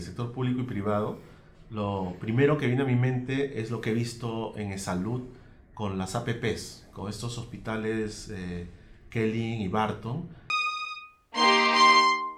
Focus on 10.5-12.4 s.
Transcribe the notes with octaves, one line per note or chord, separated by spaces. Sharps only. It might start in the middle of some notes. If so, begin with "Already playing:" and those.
Already playing: D#6
A#3 D#4 G4 C6
C6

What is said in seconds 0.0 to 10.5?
sector público y privado, lo primero que viene a mi mente es lo que he visto en salud con las APPs, con estos hospitales eh, Kelly y Barton,